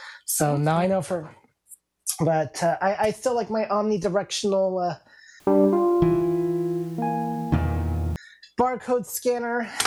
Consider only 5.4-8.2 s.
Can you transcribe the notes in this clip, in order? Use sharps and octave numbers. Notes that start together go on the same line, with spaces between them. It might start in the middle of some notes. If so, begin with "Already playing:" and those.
G3 D4 G4
F4
E3
A#3 G#5
E2 A#2 D#3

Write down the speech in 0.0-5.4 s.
So now I know for, but uh, I, I still like my omnidirectional uh,